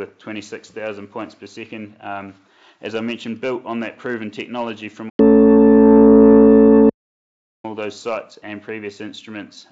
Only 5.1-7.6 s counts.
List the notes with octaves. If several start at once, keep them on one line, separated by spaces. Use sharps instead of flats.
A3 C#4 A4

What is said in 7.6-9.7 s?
all those sites and previous instruments